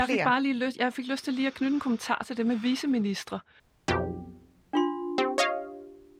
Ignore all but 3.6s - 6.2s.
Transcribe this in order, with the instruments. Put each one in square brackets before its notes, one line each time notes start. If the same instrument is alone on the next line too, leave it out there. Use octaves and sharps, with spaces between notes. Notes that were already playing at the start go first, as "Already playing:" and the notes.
[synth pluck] B1 F2 G4
[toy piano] D4 F4 C6
[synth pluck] C4 [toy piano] G4
[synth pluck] C#5 D#5 F5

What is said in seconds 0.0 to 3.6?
Jeg fik bare lige lyst, jeg fik lyst til lige at knytte en kommentar til det med viceministre.